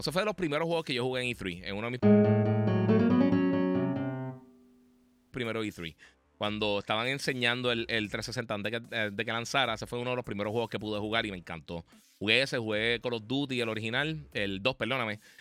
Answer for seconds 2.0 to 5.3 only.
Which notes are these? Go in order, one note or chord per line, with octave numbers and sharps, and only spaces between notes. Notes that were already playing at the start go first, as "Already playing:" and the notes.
A2 G#3
A2
A2
F#3
F#3 A3
A#3
F#3 B3
C#4
F#3 C#4
F#3
C3
C3